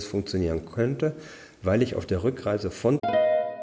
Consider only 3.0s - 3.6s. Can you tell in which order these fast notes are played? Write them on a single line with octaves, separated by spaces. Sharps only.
F5 B4 D#5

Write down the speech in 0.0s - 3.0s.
funktionieren könnte, weil ich auf der Rückreise von